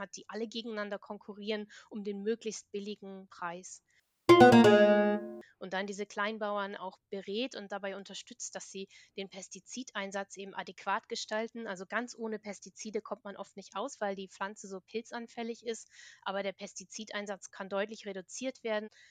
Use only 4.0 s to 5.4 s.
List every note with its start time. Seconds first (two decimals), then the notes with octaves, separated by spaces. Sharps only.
4.29 F4
4.40 B3
4.52 A#3
4.64 G#3